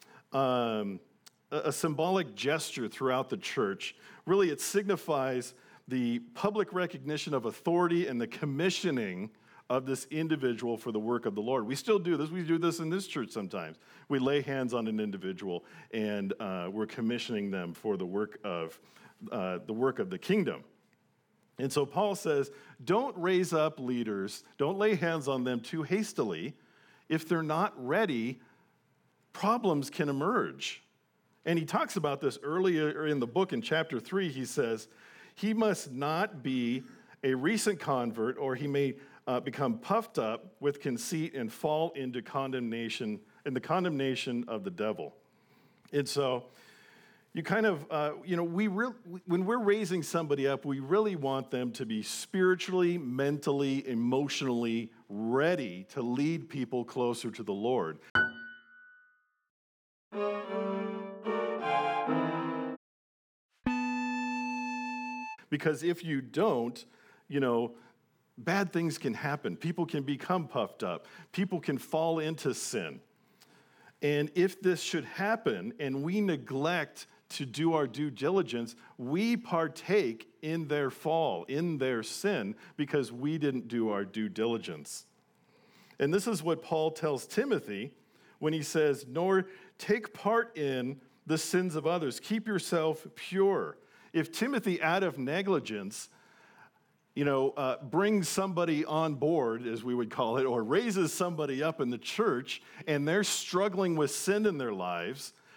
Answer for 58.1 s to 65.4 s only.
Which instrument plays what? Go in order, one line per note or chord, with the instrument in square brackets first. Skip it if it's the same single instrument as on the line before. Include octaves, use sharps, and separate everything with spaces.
[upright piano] F#6
[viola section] G#3 C#5 D#5
G3 A3 A4 D5
G#3 A3 F#4 A#4 D5
D3 F3 F5 G5 G#5 C6
D#3 E3 C4 E4
[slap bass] B3 [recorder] A5